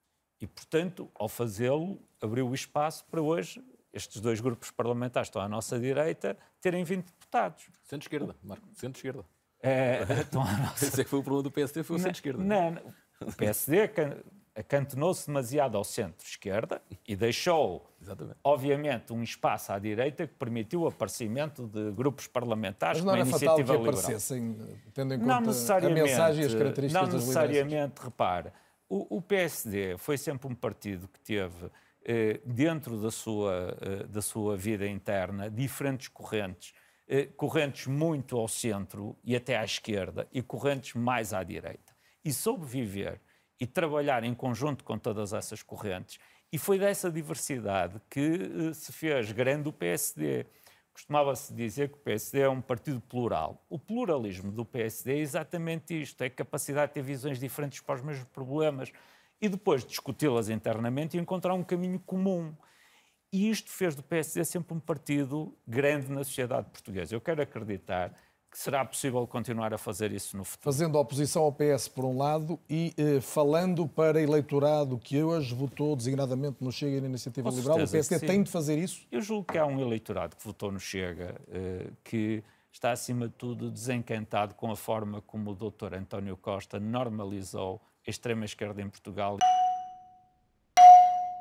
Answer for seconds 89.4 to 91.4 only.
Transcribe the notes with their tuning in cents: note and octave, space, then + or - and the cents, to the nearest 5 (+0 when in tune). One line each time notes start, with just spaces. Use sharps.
F#5 -10
F#5 -40